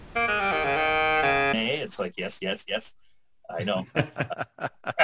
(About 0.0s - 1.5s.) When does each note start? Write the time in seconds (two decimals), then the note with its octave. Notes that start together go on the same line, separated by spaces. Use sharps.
0.16 A#3
0.28 G#3
0.40 G3
0.52 D#3
0.64 C#3
0.76 D#3
1.23 C#3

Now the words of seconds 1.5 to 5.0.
It's like, yes, yes, yes. I know.